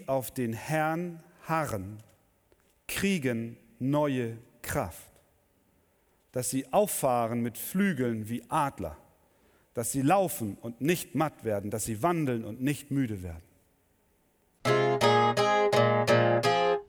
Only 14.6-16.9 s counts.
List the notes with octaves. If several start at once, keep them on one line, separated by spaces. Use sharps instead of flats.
C3 G#3 F4
A#2 G#3 D#4 G#4
G#3 C4 G#4
A#2 F3 G#3
A#2 F3 G#3
F3 C4 G#4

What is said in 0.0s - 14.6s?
auf den Herrn harren, kriegen neue Kraft, dass sie auffahren mit Flügeln wie Adler, dass sie laufen und nicht matt werden, dass sie wandeln und nicht müde werden.